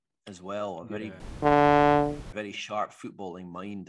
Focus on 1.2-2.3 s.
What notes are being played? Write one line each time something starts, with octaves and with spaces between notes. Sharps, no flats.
D3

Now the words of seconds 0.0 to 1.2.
as well. A very, yeah.